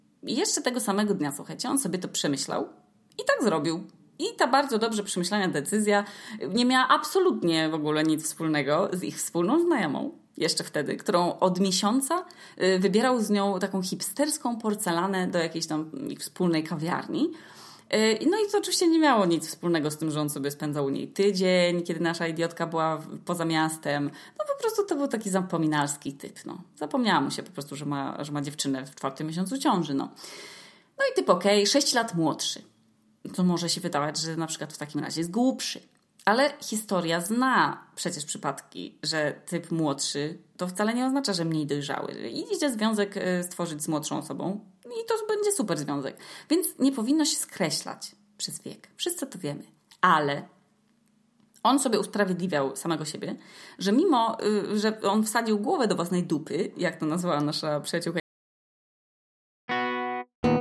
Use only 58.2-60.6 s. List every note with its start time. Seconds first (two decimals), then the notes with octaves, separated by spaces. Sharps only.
59.69 B3 F#4
60.44 D#2 A#2 B3